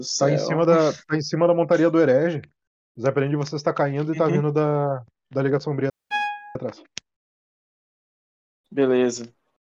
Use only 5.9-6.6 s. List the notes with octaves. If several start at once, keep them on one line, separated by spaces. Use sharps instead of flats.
G#5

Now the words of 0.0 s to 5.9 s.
do céu. Tá em cima da, tá em cima da montaria do herege. O Zeppelin de vocês tá caindo e tá Uhum. vindo da, da Liga Sombria